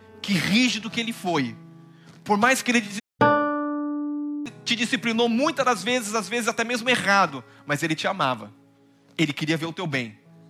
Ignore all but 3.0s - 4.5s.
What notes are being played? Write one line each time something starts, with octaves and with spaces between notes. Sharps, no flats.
D4